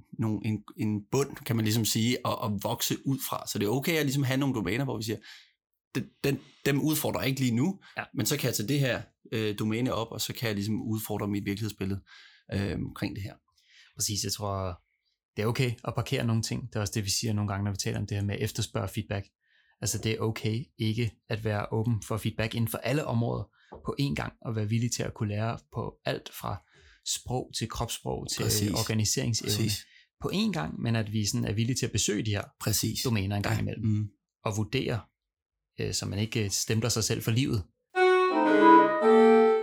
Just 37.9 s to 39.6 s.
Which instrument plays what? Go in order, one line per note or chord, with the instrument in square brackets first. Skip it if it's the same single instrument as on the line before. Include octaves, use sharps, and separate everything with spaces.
[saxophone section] F#4
[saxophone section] A3 C4 E4 [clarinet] D#4
[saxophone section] D3 G#3
[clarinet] E4
D#5
[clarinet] A#3 [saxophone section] G4 A4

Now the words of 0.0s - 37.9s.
nogle, en, en bund, kan man ligesom sige, at, at vokse ud fra. Så det er okay at ligesom have nogle domæner, hvor vi siger, den, den, dem udfordrer jeg ikke lige nu, ja. men så kan jeg tage det her øh, domæne op, og så kan jeg ligesom udfordre mit virkelighedsbillede øh, omkring det her. Præcis, jeg tror, det er okay at parkere nogle ting. Det er også det, vi siger nogle gange, når vi taler om det her med at efterspørge feedback. Altså det er okay ikke at være åben for feedback inden for alle områder på én gang, og være villig til at kunne lære på alt fra sprog til kropssprog til Præcis. organiseringsevne Præcis. på én gang, men at vi sådan er villige til at besøge de her Præcis. domæner en gang imellem, mm. og vurdere, øh, så man ikke stempler sig selv for livet,